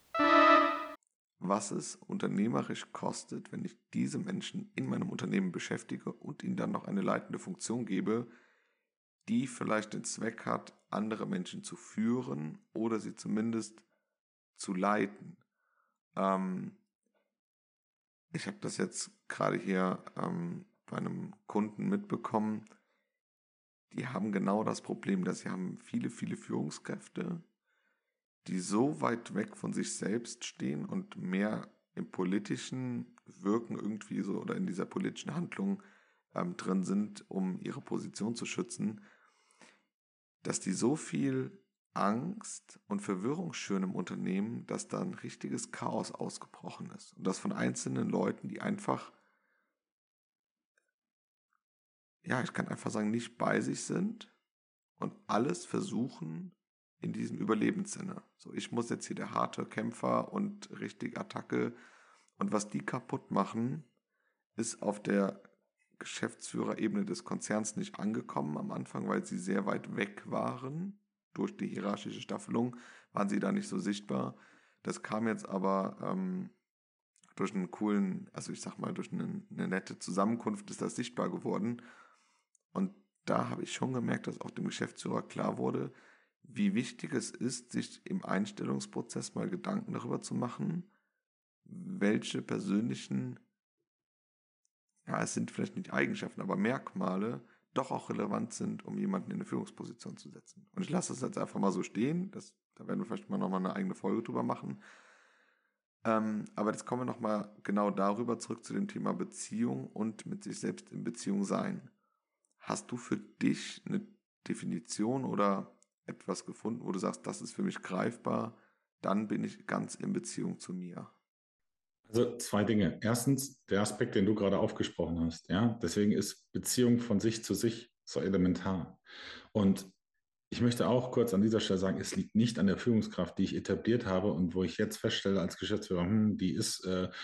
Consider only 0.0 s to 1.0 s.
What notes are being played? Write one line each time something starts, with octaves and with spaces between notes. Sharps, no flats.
D4 E4 D#5 E5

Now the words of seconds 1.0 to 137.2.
was es unternehmerisch kostet, wenn ich diese Menschen in meinem Unternehmen beschäftige und ihnen dann noch eine leitende Funktion gebe, die vielleicht den Zweck hat, andere Menschen zu führen oder sie zumindest zu leiten. Ähm, ich habe das jetzt gerade hier ähm, bei einem Kunden mitbekommen. Die haben genau das Problem, dass sie haben viele, viele Führungskräfte, die so weit weg von sich selbst stehen und mehr im politischen Wirken irgendwie so oder in dieser politischen Handlung ähm, drin sind, um ihre Position zu schützen, dass die so viel Angst und Verwirrung schön im Unternehmen, dass da ein richtiges Chaos ausgebrochen ist. Und das von einzelnen Leuten, die einfach, ja, ich kann einfach sagen, nicht bei sich sind und alles versuchen in diesem Überlebenssinne. So, ich muss jetzt hier der harte Kämpfer und richtig Attacke. Und was die kaputt machen, ist auf der Geschäftsführerebene des Konzerns nicht angekommen am Anfang, weil sie sehr weit weg waren durch die hierarchische Staffelung waren sie da nicht so sichtbar. Das kam jetzt aber ähm, durch einen coolen, also ich sag mal, durch eine, eine nette Zusammenkunft ist das sichtbar geworden. Und da habe ich schon gemerkt, dass auch dem Geschäftsführer klar wurde, wie wichtig es ist, sich im Einstellungsprozess mal Gedanken darüber zu machen, welche persönlichen, ja, es sind vielleicht nicht Eigenschaften, aber Merkmale doch auch relevant sind, um jemanden in eine Führungsposition zu setzen. Und ich lasse das jetzt einfach mal so stehen. Das, da werden wir vielleicht mal nochmal eine eigene Folge drüber machen. Ähm, aber jetzt kommen wir nochmal genau darüber zurück zu dem Thema Beziehung und mit sich selbst in Beziehung sein. Hast du für dich eine Definition oder etwas gefunden, wo du sagst, das ist für mich greifbar, dann bin ich ganz in Beziehung zu mir? Also zwei Dinge. Erstens, der Aspekt, den du gerade aufgesprochen hast. Ja, deswegen ist Beziehung von sich zu sich so elementar. Und ich möchte auch kurz an dieser Stelle sagen, es liegt nicht an der Führungskraft, die ich etabliert habe und wo ich jetzt feststelle als Geschäftsführer, hm, die ist äh,